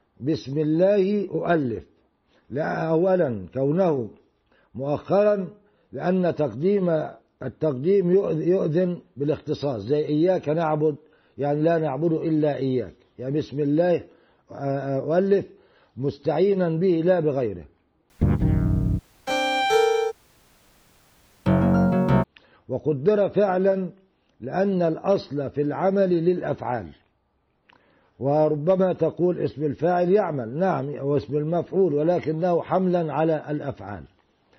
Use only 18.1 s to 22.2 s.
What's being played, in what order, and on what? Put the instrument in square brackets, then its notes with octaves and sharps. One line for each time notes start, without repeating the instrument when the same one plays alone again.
[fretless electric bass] D2 G2 A#2
F1 A#1 F#2 D#3
[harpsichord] C4 D4 [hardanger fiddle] G5
[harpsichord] A4 A#4
[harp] F#1
A#3
F6
F#3
C2